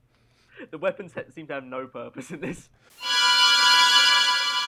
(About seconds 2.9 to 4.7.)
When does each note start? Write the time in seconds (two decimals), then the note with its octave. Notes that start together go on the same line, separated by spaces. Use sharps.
3.04 B5 D6 F6 F#6 G#6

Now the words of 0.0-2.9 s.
The weapons ha- seem to have no purpose in this.